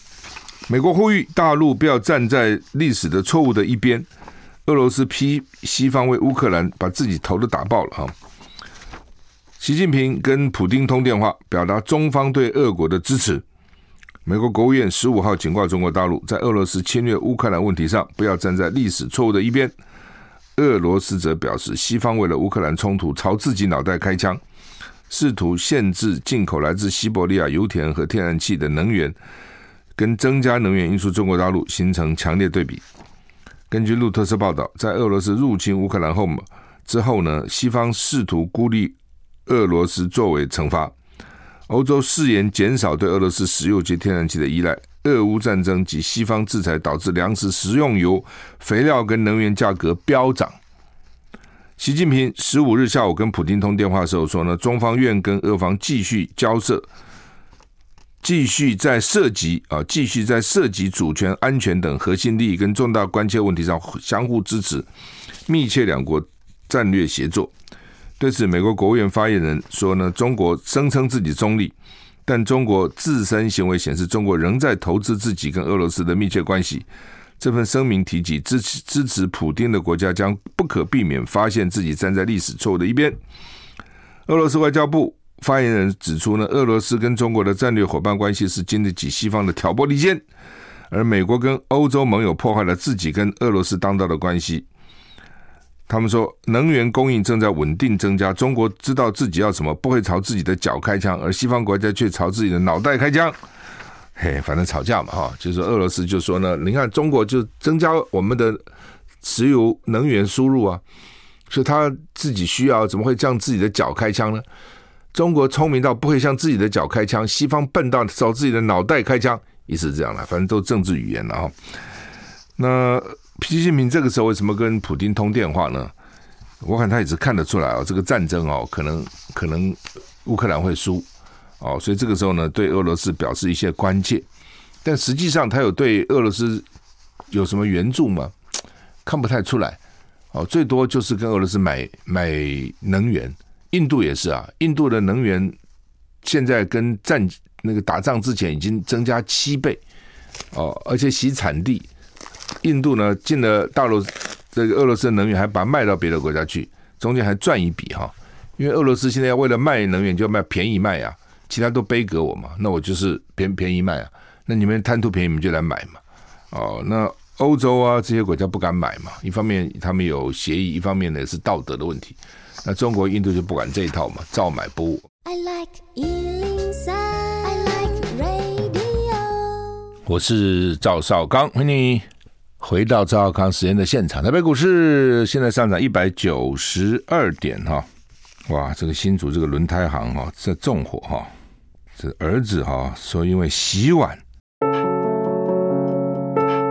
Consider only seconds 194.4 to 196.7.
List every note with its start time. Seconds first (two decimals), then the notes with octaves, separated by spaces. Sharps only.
194.61 C#3 A4
194.84 F#3
195.04 A3
195.26 F#3
195.48 F#3
195.70 C#3
195.92 C#3
196.14 C#3
196.35 C#4 A4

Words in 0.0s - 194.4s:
美国呼吁大陆不要站在历史的错误的一边。俄罗斯批西方为乌克兰把自己头都打爆了哈。习近平跟普丁通电话，表达中方对俄国的支持。美国国务院十五号警告中国大陆，在俄罗斯侵略乌克兰问题上，不要站在历史错误的一边。俄罗斯则表示，西方为了乌克兰冲突朝自己脑袋开枪，试图限制进口来自西伯利亚油田和天然气的能源。跟增加能源运输中国大陆形成强烈对比。根据路透社报道，在俄罗斯入侵乌克兰后之后呢，西方试图孤立俄罗斯作为惩罚。欧洲誓言减少对俄罗斯石油及天然气的依赖。俄乌战争及西方制裁导致粮食、食用油、肥料跟能源价格飙涨。习近平十五日下午跟普京通电话的时候说呢，中方愿跟俄方继续交涉，继续在涉及啊，继续在涉及主权、安全等核心利益跟重大关切问题上相互支持，密切两国战略协作。对此，美国国务院发言人说呢，中国声称自己中立，但中国自身行为显示，中国仍在投资自己跟俄罗斯的密切关系。这份声明提及，支持支持普丁的国家将不可避免发现自己站在历史错误的一边。俄罗斯外交部发言人指出呢，俄罗斯跟中国的战略伙伴关系是经得起西方的挑拨离间，而美国跟欧洲盟友破坏了自己跟俄罗斯当道的关系。他们说，能源供应正在稳定增加，中国知道自己要什么，不会朝自己的脚开枪，而西方国家却朝自己的脑袋开枪。嘿，反正吵架嘛，哈，就是俄罗斯就说呢，你看中国就增加我们的石油能源输入啊，所以他自己需要，怎么会向自己的脚开枪呢？中国聪明到不会向自己的脚开枪，西方笨到朝自己的脑袋开枪，意思是这样的，反正都政治语言了哈。那习近平这个时候为什么跟普京通电话呢？我看他也是看得出来哦，这个战争哦，可能可能乌克兰会输。哦，所以这个时候呢，对俄罗斯表示一些关切，但实际上他有对俄罗斯有什么援助吗？看不太出来。哦，最多就是跟俄罗斯买买能源。印度也是啊，印度的能源现在跟战那个打仗之前已经增加七倍。哦，而且洗产地，印度呢进了大陆这个俄罗斯的能源，还把它卖到别的国家去，中间还赚一笔哈。因为俄罗斯现在要为了卖能源，就要卖便宜卖啊。其他都背给我嘛，那我就是便便宜卖啊。那你们贪图便宜，你们就来买嘛。哦，那欧洲啊这些国家不敢买嘛，一方面他们有协议，一方面呢也是道德的问题。那中国、印度就不管这一套嘛，照买不误。I like 103，I like radio。我是赵少刚，欢迎你回到赵少康时间的现场。台北股市现在上涨一百九十二点哈，哇，这个新竹这个轮胎行哈在纵火哈。这儿子哈说，因为洗碗